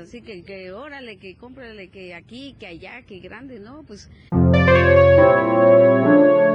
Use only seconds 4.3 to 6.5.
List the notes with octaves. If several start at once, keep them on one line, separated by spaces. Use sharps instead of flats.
F2 C3 F3
D5
C5
C#5
C#5
A#2 G3 C4 E4
C#3 F3 A3 D4